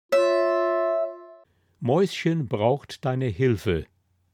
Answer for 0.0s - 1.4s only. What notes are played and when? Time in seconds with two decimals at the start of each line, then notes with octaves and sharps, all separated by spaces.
0.12 F4 C#5 E5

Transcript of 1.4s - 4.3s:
Mäuschen braucht deine Hilfe.